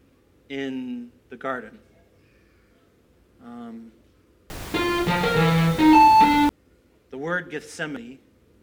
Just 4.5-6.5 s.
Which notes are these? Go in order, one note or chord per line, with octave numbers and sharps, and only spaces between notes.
F4
F3
A#4
E3
D#4
A5
D4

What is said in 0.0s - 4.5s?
in the garden. Um,